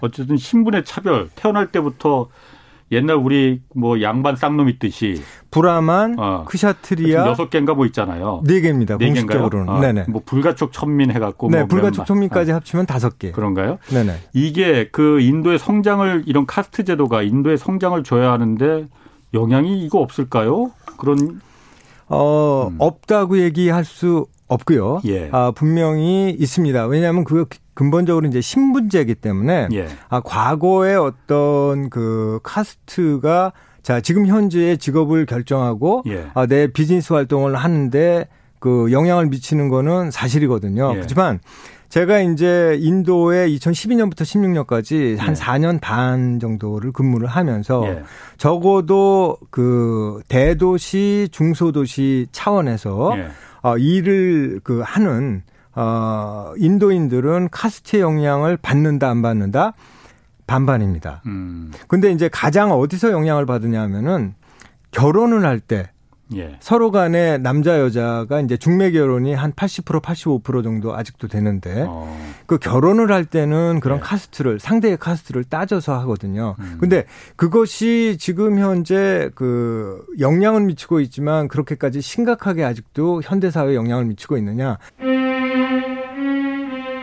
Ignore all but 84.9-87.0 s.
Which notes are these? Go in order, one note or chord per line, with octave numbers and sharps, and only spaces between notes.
C4
C#4
C4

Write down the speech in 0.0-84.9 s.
어쨌든 신분의 차별, 태어날 때부터 옛날 우리 뭐 양반 쌍놈 있듯이 브라만, 어, 크샤트리아 여섯 개인가 뭐 있잖아요. 네 개입니다. 네 공식적으로는. 어, 네네. 뭐 불가촉 천민 해갖고 네, 뭐 불가촉 천민까지 어. 합치면 다섯 개. 그런가요? 네네. 이게 그 인도의 성장을 이런 카스트 제도가 인도의 성장을 저해하는데 영향이 이거 없을까요? 그런 어 음. 없다고 얘기할 수 없고요. 예. 아, 분명히 있습니다. 왜냐하면 그 근본적으로 이제 신분제이기 때문에 예. 아, 과거에 어떤 그 카스트가 자 지금 현재의 직업을 결정하고 예. 아, 내 비즈니스 활동을 하는데 그 영향을 미치는 거는 사실이거든요. 예. 그렇지만 제가 이제 인도에 2012년부터 16년까지 한 네. 4년 반 정도를 근무를 하면서 네. 적어도 그 대도시 중소도시 차원에서 네. 어, 일을 그 하는 어 인도인들은 카스트의 영향을 받는다 안 받는다 반반입니다. 음. 근데 이제 가장 어디서 영향을 받으냐 하면은 결혼을 할 때 예. 서로 간에 남자 여자가 이제 중매 결혼이 한 80% 85% 정도 아직도 되는데 어. 그 결혼을 할 때는 그런 예. 카스트를 상대의 카스트를 따져서 하거든요. 음. 근데 그것이 지금 현재 그 영향을 미치고 있지만 그렇게까지 심각하게 아직도 현대 사회에 영향을 미치고 있느냐?